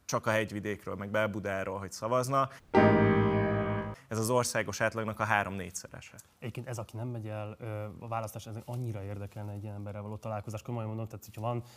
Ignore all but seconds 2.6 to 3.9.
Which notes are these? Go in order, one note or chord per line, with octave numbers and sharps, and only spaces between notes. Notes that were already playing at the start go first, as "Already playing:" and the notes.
A1 G#2 D#4 G4 A#4